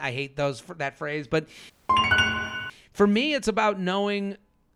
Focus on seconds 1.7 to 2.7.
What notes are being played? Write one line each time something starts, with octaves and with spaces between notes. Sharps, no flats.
C6
F7
C#7
F#6
F7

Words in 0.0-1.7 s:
I hate those for that phrase, but